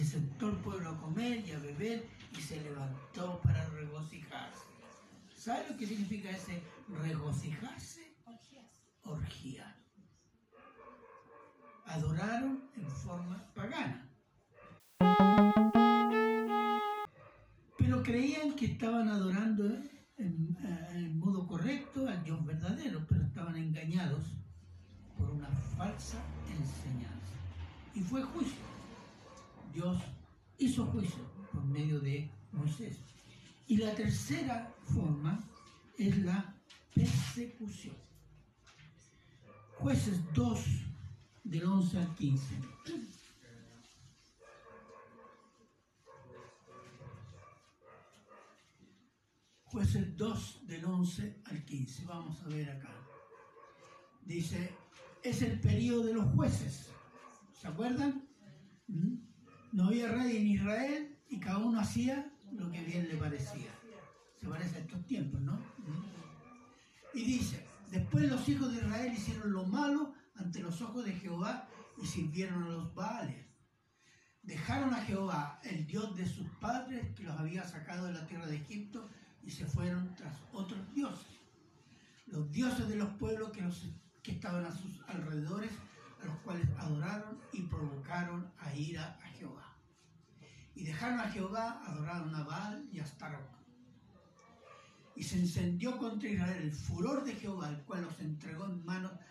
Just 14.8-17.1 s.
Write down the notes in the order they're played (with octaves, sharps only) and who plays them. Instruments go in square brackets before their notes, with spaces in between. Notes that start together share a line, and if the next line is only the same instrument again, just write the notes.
[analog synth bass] F#3 [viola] G#4
[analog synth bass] G3
A3
G#3
A3
[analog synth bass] A#3 [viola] G#4
[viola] A4
G#4